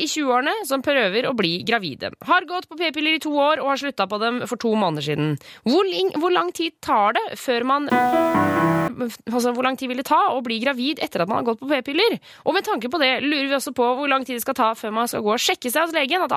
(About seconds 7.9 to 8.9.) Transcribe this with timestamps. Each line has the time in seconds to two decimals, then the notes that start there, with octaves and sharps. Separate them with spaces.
7.91 B3
8.13 E4
8.34 G2
8.56 E3